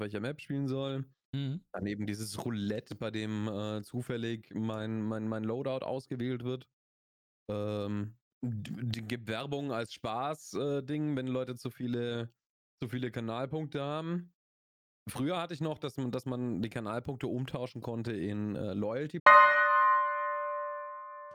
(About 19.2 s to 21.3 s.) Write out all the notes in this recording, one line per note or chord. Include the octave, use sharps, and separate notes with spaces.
D5 C6 D#6 F#6 A#6 C7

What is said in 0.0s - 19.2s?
welcher Map spielen soll. Mhm. Dann eben dieses Roulette, bei dem äh, zufällig mein, mein, mein Loadout ausgewählt wird. Ähm, gibt Werbung als Spaß-Ding, äh, wenn Leute zu viele, zu viele Kanalpunkte haben. Früher hatte ich noch, dass man, dass man die Kanalpunkte umtauschen konnte in äh, Loyalty